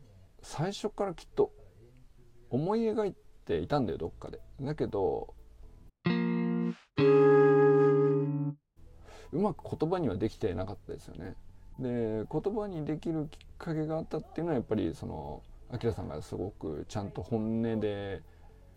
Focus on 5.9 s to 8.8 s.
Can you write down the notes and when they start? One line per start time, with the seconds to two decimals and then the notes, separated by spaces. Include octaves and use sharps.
6.06 F3 A#3
6.98 D3 C#4 G#4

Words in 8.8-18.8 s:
うまく言葉にはできてなかったですよね。で言葉にできるきっかけがあったっていうのはやっぱりそのアキラさんがすごくちゃんと本音で